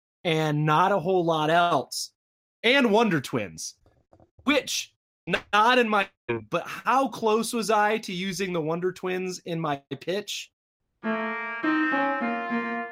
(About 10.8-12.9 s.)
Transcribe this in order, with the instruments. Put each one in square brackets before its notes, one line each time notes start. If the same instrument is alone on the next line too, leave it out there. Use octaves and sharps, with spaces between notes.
[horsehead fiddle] A3 [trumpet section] A#3
[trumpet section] C4 [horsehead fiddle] D#4
[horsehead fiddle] C#4
[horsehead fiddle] A#3 [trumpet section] F4
[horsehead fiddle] A#3